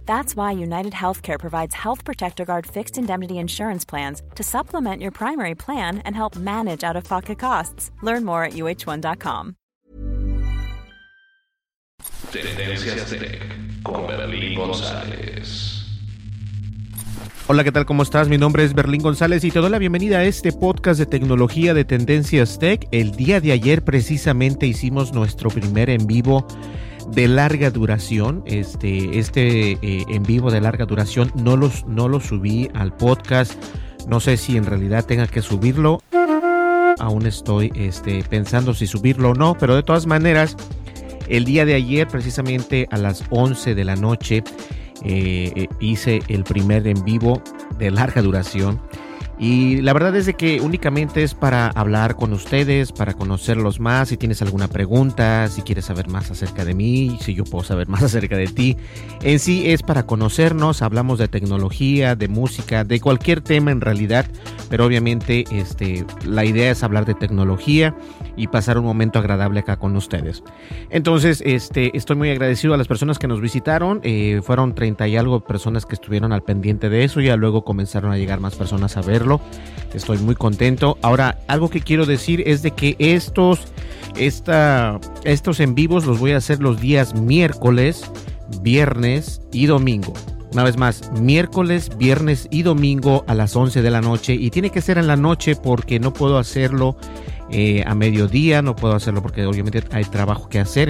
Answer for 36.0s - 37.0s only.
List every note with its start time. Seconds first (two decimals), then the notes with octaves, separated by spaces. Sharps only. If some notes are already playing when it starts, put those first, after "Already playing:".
36.13 F4
36.27 D#4
36.41 F4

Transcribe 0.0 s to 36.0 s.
That's why United Healthcare provides Health Protector Guard fixed indemnity insurance plans to supplement your primary plan and help manage out of pocket costs. Learn more at uh1.com. Tendencias Tech con Berlín González. Hola, ¿qué tal? ¿Cómo estás? Mi nombre es Berlín González y te doy la bienvenida a este podcast de tecnología de Tendencias Tech. El día de ayer precisamente hicimos nuestro primer en vivo de larga duración. Este, este eh, en vivo de larga duración no, los, no lo subí al podcast. No sé si en realidad tenga que subirlo.